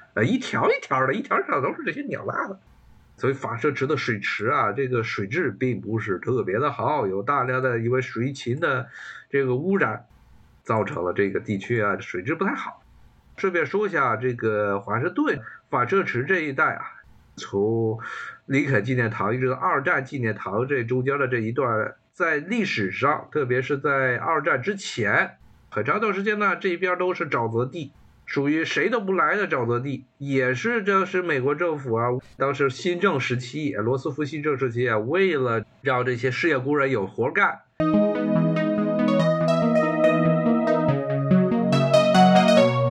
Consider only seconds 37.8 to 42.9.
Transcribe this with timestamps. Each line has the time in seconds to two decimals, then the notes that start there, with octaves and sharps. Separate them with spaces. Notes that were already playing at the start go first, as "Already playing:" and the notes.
Already playing: E3 D#4 D#5
37.94 G#3
38.15 B3
38.35 E3
38.56 D#4
38.78 G#3
38.99 B3
39.08 C#5
39.19 E3 D#5
39.41 E3
39.48 E5
39.62 A#3
39.75 D#5
39.83 D#4
40.04 E3 D#5
40.25 E3
40.46 A#3
40.67 D#4
40.88 C#3
41.10 C#3
41.31 F#3
41.51 A#3
41.72 C#3 E5
41.93 C#3 D#5
42.14 F#3 F#5
42.35 A#3 D#5
42.48 D#5
42.57 B2 C#5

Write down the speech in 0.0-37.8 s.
呃，一条一条的，一条一条都是这些鸟拉的。所以反射池的水池啊，这个水质并不是特别的好，有大量的因为水禽的这个污染，造成了这个地区啊水质不太好。顺便说一下，这个华盛顿反射池这一带啊，从林肯纪念堂一直到二战纪念堂这中间的这一段，在历史上，特别是在二战之前很长一段时间呢，这边都是沼泽地。属于谁都不来的沼泽地，也是这是美国政府啊，当时新政时期，罗斯福新政时期啊，为了让这些失业工人有活干，